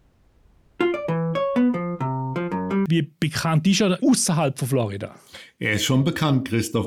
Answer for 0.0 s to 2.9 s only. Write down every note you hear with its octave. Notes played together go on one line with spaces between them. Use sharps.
F4
D5
E3
C#5
B3
F3
C3
F3
F#2
G3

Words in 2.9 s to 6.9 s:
Wie bekannt ist er außerhalb von Florida? Er ist schon bekannt, Christoph.